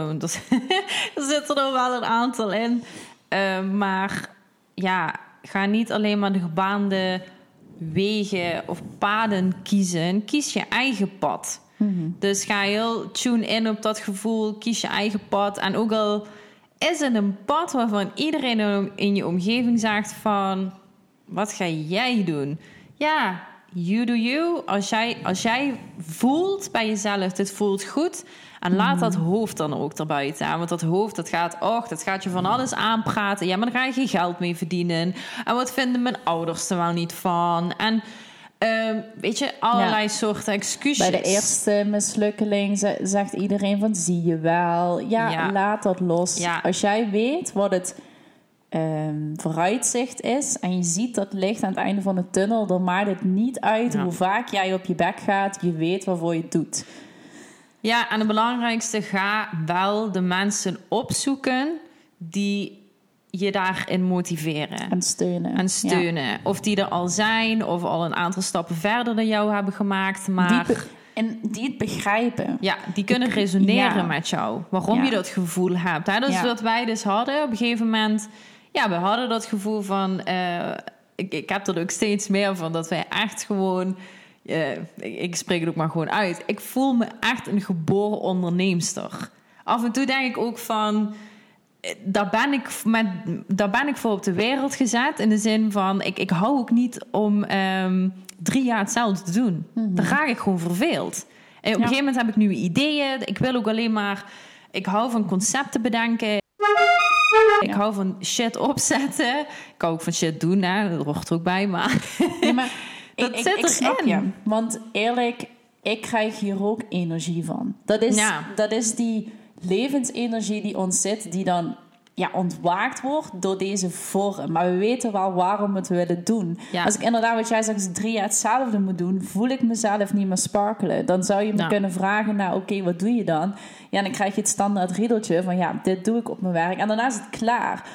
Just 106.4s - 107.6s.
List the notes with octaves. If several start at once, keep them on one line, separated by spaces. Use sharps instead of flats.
G#4
F5
D#6
D#6
A4
G#4